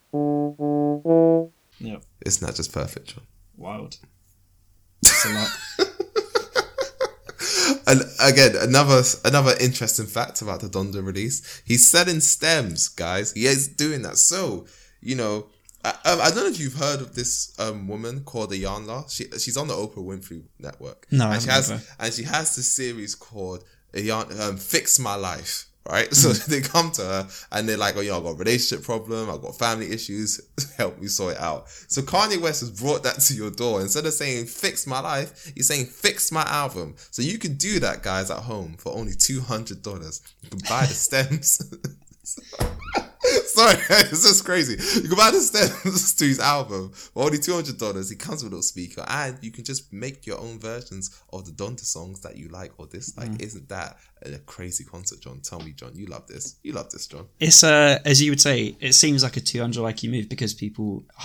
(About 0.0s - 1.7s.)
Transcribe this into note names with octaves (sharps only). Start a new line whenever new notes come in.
D3
D3
E3